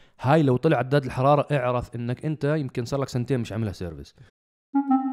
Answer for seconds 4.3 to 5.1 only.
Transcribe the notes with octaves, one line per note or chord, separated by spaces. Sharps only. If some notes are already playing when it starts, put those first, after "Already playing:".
C#4
C4